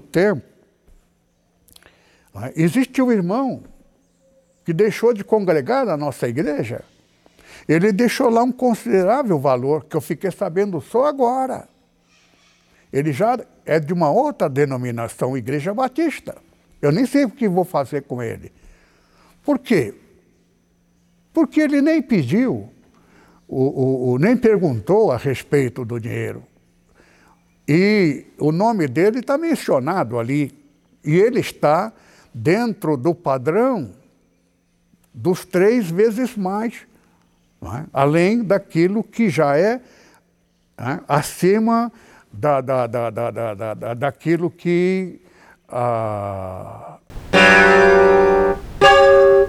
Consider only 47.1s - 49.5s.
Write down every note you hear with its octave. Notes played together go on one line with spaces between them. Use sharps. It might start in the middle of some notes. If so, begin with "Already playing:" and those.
G2 F#3 G3
G4 C#5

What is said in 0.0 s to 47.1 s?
tempo. Existe um irmão que deixou de congregar na nossa igreja. Ele deixou lá um considerável valor, que eu fiquei sabendo só agora. Ele já é de uma outra denominação, Igreja Batista. Eu nem sei o que vou fazer com ele. Por quê? Porque ele nem pediu, o, o, o nem perguntou a respeito do dinheiro. E o nome dele está mencionado ali. E ele está dentro do padrão dos três vezes mais é? além daquilo que já é, é? acima da, da, da, da, da, da, daquilo que ah,